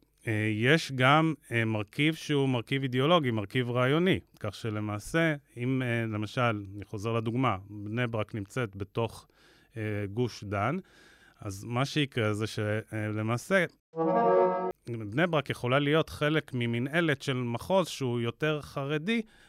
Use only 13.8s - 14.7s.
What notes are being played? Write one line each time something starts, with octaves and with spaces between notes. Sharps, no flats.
E3
F#3
A#3
F#3